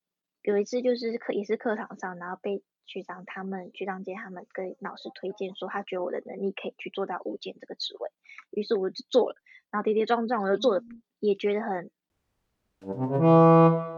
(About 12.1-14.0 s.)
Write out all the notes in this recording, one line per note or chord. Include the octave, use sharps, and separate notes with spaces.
G2
C3
C#3
E3